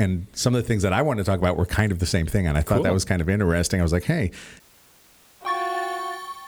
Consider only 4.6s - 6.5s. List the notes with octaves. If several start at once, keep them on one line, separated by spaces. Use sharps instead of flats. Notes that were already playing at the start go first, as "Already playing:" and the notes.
F4 F#4 G5 C#6 A6